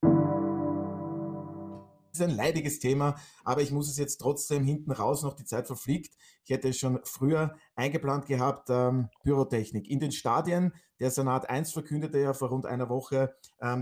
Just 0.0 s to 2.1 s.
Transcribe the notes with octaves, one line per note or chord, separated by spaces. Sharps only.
G2 D3 E3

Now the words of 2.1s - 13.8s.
ist ein leidiges Thema, aber ich muss es jetzt trotzdem hinten raus, noch die Zeit verfliegt. Ich hätte es schon früher eingeplant gehabt, ähm, Pyrotechnik. In den Stadien, der Senat 1 verkündete ja vor rund einer Woche ähm,